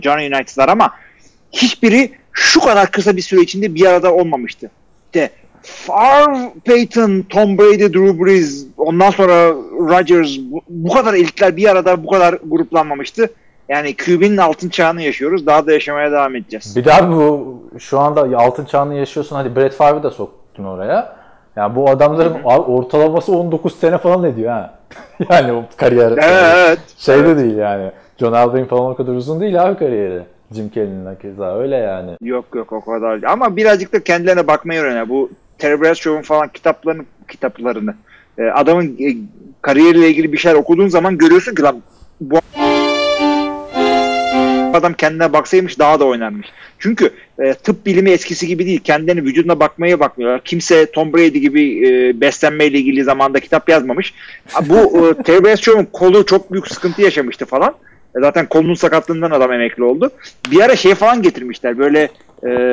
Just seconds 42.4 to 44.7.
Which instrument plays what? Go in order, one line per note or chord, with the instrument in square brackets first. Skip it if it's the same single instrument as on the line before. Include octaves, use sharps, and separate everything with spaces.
[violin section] D4 F4 G#4 D5
D4 G4
C4 F4 G#4 F5
C4 G4